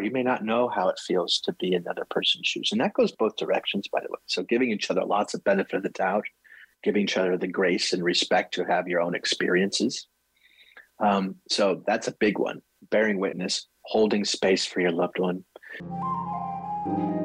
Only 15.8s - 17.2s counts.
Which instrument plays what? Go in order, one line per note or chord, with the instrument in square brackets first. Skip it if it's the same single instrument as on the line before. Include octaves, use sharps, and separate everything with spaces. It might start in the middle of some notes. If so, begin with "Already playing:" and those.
Already playing: [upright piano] G1 F2 C#3 F3
[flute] G5
C6
A#5
G#5
F5
G5
G#5
[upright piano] G2 F3 C4 D#4 [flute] G5
[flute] G#5
D#5